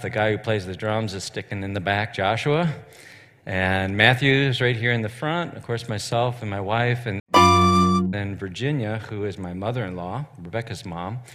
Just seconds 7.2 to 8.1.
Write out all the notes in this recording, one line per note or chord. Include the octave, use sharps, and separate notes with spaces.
F#2 F4 B5 D6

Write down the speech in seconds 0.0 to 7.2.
The guy who plays the drums is sticking in the back, Joshua. And Matthew is right here in the front, of course, myself and my wife, and